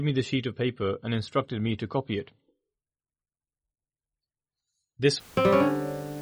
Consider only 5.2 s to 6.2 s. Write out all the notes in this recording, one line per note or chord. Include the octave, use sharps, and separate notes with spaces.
C4
G3
C#4
D3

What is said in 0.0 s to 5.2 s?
me the sheet of paper and instructed me to copy it. This